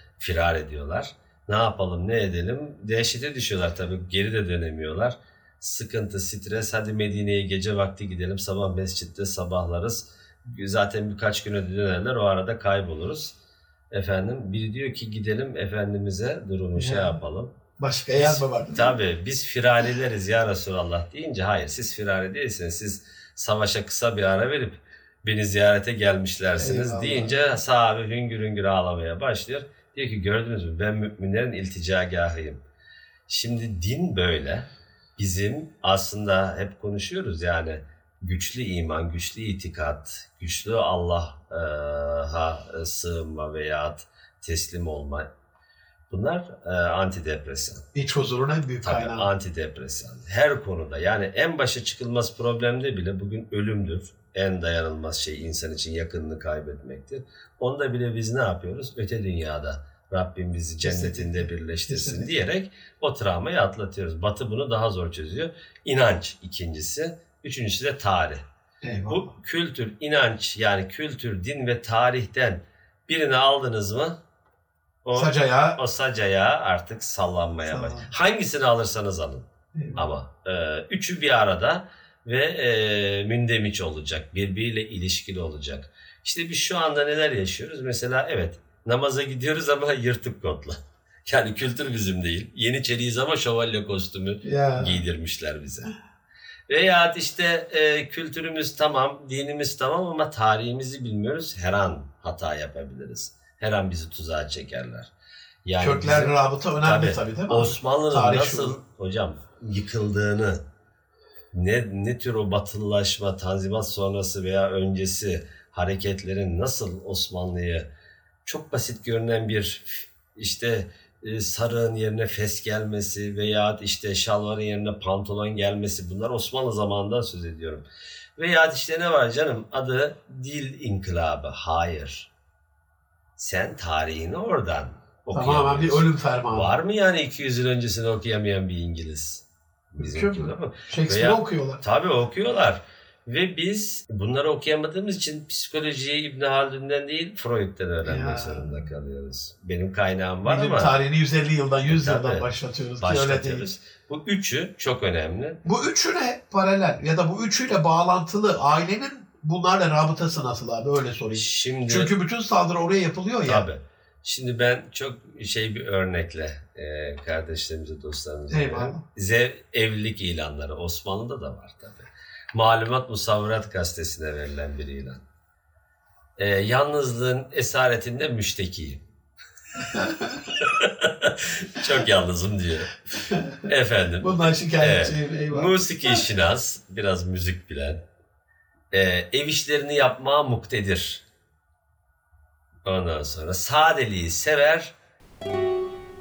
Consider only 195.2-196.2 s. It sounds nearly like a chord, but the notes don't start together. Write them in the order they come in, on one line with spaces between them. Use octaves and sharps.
E5 G4 F#5 F#4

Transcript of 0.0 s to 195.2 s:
firar ediyorlar. Ne yapalım ne edelim? Dehşete düşüyorlar tabii geri de dönemiyorlar. Sıkıntı, stres hadi Medine'ye gece vakti gidelim sabah mescitte sabahlarız. Zaten birkaç güne dönerler o arada kayboluruz. Efendim biri diyor ki gidelim Efendimiz'e durumu şey Ya. yapalım. Başka yer mi var? Tabii biz firanileriz ya Resulallah deyince hayır siz firari değilsiniz. Siz savaşa kısa bir ara verip beni ziyarete gelmişlersiniz Eyvallah. deyince sahabe hüngür hüngür ağlamaya başlıyor. Diyor ki gördünüz mü ben müminlerin ilticagahıyım. Şimdi din böyle. Bizim aslında hep konuşuyoruz yani güçlü iman, güçlü itikat, güçlü Allah'a sığınma veya teslim olma. Bunlar e, antidepresan. İç huzurun en büyük Tabii kaynağı. antidepresan. Her konuda yani en başa çıkılmaz problemde bile bugün ölümdür. En dayanılmaz şey insan için yakınını kaybetmektir. Onda bile biz ne yapıyoruz? Öte dünyada Rabbim bizi cennetinde birleştirsin diyerek o travmayı atlatıyoruz. Batı bunu daha zor çözüyor. İnanç ikincisi. Üçüncüsü de tarih. Eyvallah. Bu kültür, inanç yani kültür, din ve tarihten birini aldınız mı o, Sacaya. o sacaya artık sallanmaya Sallan. başlıyor. Hangisini alırsanız alın Eyvallah. ama e, üçü bir arada ve e, mündemiç olacak, birbiriyle ilişkili olacak. İşte biz şu anda neler yaşıyoruz? Mesela evet namaza gidiyoruz ama yırtık kotla. Yani kültür bizim değil. Yeniçeriyiz ama şövalye kostümü Ya. giydirmişler bize. Veya işte e, kültürümüz tamam, dinimiz tamam ama tarihimizi bilmiyoruz. Her an hata yapabiliriz. Her an bizi tuzağa çekerler. Yani Kökler bizim- rabıta önemli Tabii. tabii, değil mi? Osmanlı'nın Tarih nasıl şu. hocam yıkıldığını ne ne tür o batılılaşma, tanzimat sonrası veya öncesi hareketlerin nasıl Osmanlı'yı çok basit görünen bir işte e, sarığın yerine fes gelmesi veya işte şalvarın yerine pantolon gelmesi bunlar Osmanlı zamanından söz ediyorum. Veya işte ne var canım adı dil inkılabı. Hayır. Sen tarihini oradan Tamamen bir okuyamıyorsun. ölüm fermanı. Var mı yani 200 yıl öncesini okuyamayan bir İngiliz? Mü? değil mi? Shakespeare Veya- okuyorlar. Tabii okuyorlar. Ve biz bunları okuyamadığımız için psikolojiyi İbn Haldun'dan değil Freud'den öğrenmek Ya. zorunda kalıyoruz. Benim kaynağım var Bilim ama tarihini 150 yıldan 100 Tabii. yıldan başlatıyoruz başlatıyoruz. Bu üçü çok önemli. Bu üçüne paralel ya da bu üçüyle bağlantılı ailenin bunlarla rabıtası nasıl abi öyle sorayım. Şimdi Çünkü bütün saldırı oraya yapılıyor ya. tabii. Şimdi ben çok şey bir örnekle e, kardeşlerimize, dostlarımıza Eyvallah. Zev, evlilik ilanları Osmanlı'da da var tabii. Malumat Musavvirat gazetesine verilen bir ilan. E, yalnızlığın esaretinde müştekiyim. çok yalnızım diyor. Efendim. Bundan şikayetçiyim eyvallah. Musiki şinas, biraz müzik bilen. Ee, ev işlerini yapmaya muktedir. Ondan sonra sadeliği sever,